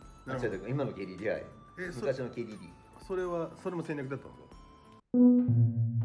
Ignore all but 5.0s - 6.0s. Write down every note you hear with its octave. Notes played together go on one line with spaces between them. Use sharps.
B3
A#2